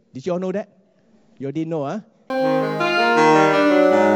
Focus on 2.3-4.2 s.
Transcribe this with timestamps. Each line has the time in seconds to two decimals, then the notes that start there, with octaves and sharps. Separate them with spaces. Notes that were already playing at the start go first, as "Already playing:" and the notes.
Already playing: C4
2.41 D#3
2.60 G#3
2.79 F4
2.97 A#3
3.15 D#3
3.34 G3
3.52 D4
3.71 F#3
3.89 G#2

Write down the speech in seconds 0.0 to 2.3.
Did you all know that? You all didn't know, huh?